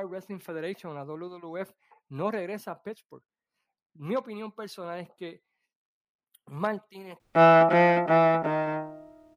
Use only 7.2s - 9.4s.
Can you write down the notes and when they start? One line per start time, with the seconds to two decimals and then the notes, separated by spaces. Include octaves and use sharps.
7.36 E3
7.72 F3
8.09 E3
8.45 D#3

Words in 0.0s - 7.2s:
Wrestling Federation, la WWF, no regresa a Pittsburgh. Mi opinión personal es que Martínez